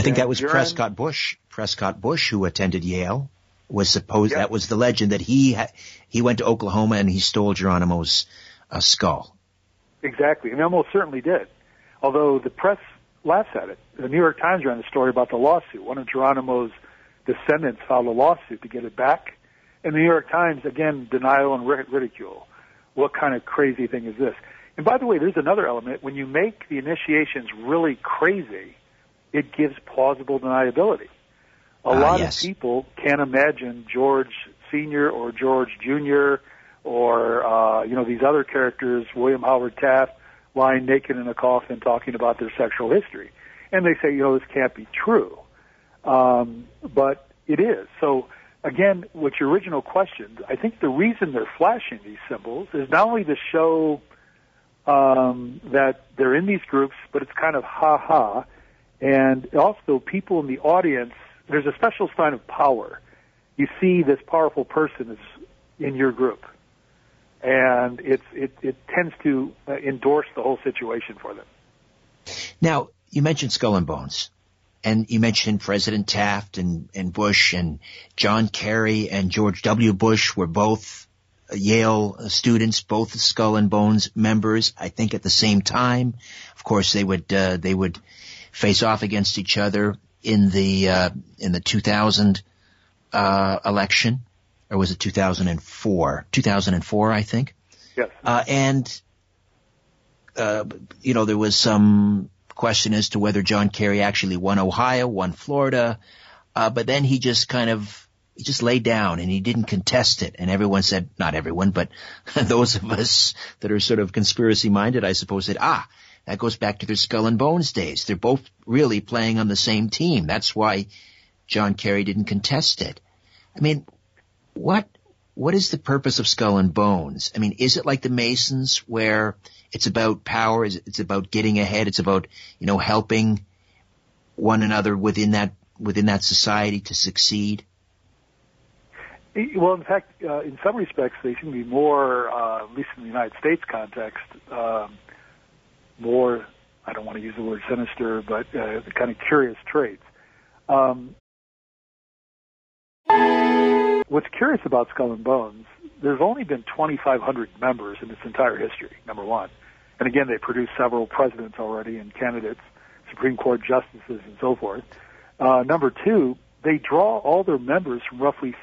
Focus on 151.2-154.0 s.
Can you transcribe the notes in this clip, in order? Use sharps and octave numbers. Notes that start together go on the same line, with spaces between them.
B3 E4 G#4 A4 A5